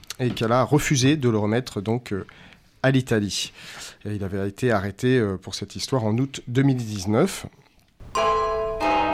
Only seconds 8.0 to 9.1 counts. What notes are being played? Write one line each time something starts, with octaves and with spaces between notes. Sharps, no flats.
A4 B4 E5 G#5 C6
G2 D#4 C5 E5 G#5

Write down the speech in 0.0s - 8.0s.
et qu'elle a refusé de le remettre donc euh, à l'Italie. Il avait été arrêté euh, pour cette histoire en août 2019.